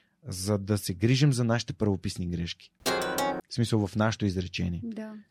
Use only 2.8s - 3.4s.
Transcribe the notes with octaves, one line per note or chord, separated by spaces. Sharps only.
F2 D#3 F#3 G#4
B4
C#4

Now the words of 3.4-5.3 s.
В смисъл в нашето изречение. Да.